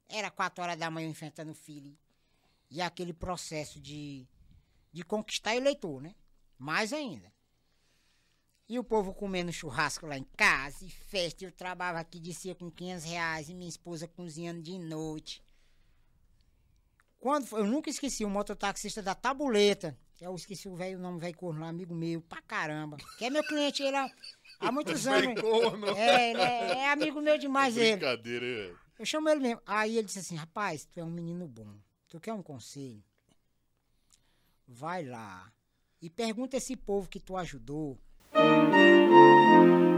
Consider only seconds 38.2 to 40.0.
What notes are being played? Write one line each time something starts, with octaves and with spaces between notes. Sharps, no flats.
D#3 A#3 D4 D#5
G3 D4 F4 A#5
D3 A3 C4 F4 A#5
F3 C4 D#4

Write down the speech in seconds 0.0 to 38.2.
Era quatro horas da manhã enfrentando o filho. E aquele processo de, de conquistar eleitor, né? Mais ainda. E o povo comendo churrasco lá em casa, e festa. Eu trabalhava aqui de dia com 500 reais, e minha esposa cozinhando de noite. Quando foi, eu nunca esqueci o mototaxista da Tabuleta. Eu esqueci o velho nome, velho corno, lá, amigo meu, pra caramba. Que é meu cliente, ele há, há muitos anos. Corno. É, ele é, é amigo meu demais, ele. Brincadeira, é. Eu chamo ele mesmo. Aí ele disse assim, rapaz, tu é um menino bom. Tu quer um conselho? Vai lá. e pergunta esse povo que tu ajudou